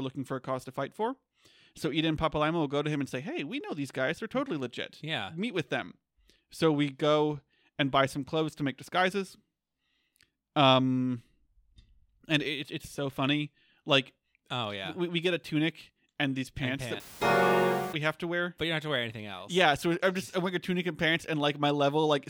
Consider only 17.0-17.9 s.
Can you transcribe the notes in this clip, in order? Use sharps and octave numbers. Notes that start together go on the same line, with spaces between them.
C#2 F#3 G3 A#3 F#4 G#4 A#4 D5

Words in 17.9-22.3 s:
we have to wear. But you don't have to wear anything else. Yeah, so I'm just I'm wearing a tunic and pants and like my level like